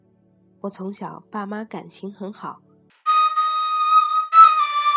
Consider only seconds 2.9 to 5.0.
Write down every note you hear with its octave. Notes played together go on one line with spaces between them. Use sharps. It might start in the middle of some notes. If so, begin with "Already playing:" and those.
D#6
D#6
E6
D#6
D#6
D6